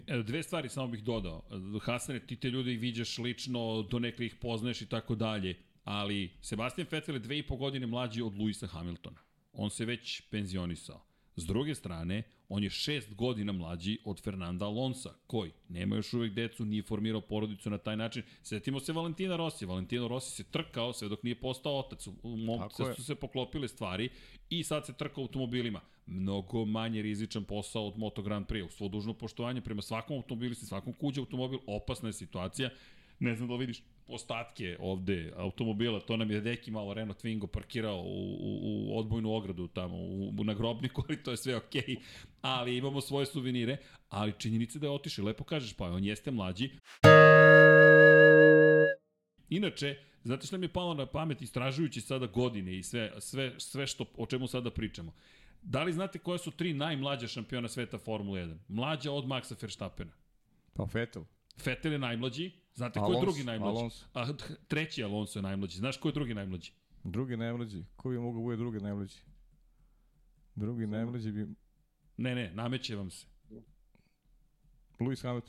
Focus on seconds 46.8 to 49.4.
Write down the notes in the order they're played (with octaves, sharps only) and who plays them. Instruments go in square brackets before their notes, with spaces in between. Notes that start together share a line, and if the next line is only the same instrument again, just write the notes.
[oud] D#3 [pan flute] C#5